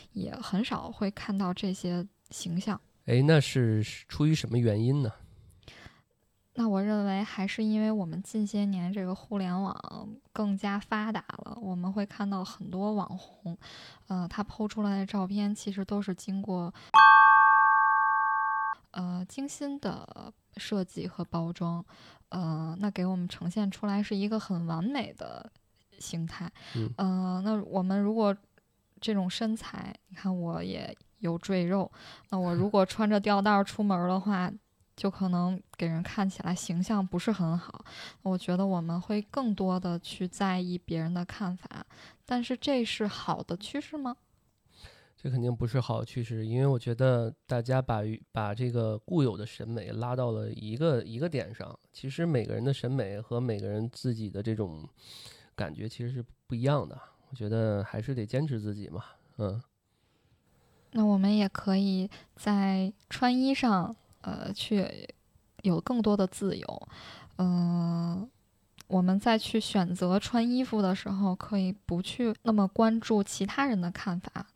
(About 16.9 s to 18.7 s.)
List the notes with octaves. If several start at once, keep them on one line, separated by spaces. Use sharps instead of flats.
A5 C#6 D6 G6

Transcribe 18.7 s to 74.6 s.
呃精心的设计和包装，呃，那给我们呈现出来是一个很完美的形态，嗯，那我们如果这种身材，你看我也有赘肉，那我如果穿着吊带出门的话，就可能给人看起来形象不是很好。我觉得我们会更多的去在意别人的看法，但是这是好的趋势吗？这肯定不是好趋势，因为我觉得大家把把这个固有的审美拉到了一个一个点上。其实每个人的审美和每个人自己的这种感觉其实是不一样的。我觉得还是得坚持自己嘛。嗯，那我们也可以在穿衣上，呃，去有更多的自由。嗯。我们再去选择穿衣服的时候，可以不去那么关注其他人的看法。